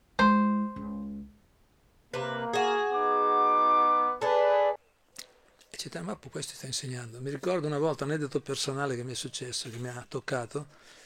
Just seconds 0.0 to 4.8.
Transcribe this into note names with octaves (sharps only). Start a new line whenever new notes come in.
G#3 E4 C5
C#2
C3 A#3 B4
F#4 G#4
B3 D#4 D6
D4 G#4 A4 B4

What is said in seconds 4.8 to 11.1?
E Chaitanya Mahaprabhu questo sta insegnando. Mi ricordo una volta un aneddoto personale che mi è successo, che mi ha toccato,